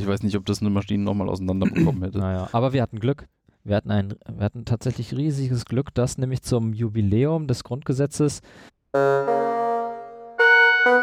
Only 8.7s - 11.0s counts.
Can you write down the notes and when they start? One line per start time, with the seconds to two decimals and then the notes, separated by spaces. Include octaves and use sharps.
8.94 C#3
9.27 A#3
10.39 A#4 F#5
10.86 B3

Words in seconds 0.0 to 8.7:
Ich weiß nicht, ob das eine Maschine nochmal auseinanderbekommen hätte. Naja, aber wir hatten Glück. Wir hatten, ein, wir hatten tatsächlich riesiges Glück, dass nämlich zum Jubiläum des Grundgesetzes